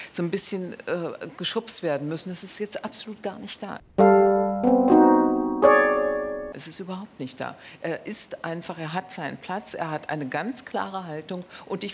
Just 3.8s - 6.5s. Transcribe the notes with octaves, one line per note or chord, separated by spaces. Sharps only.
G3 A4 F5
B3 C4
D#4 F#4 C5
G#4 C#5 D5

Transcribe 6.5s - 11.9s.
Es ist überhaupt nicht da. Er ist einfach, er hat seinen Platz, er hat eine ganz klare Haltung und ich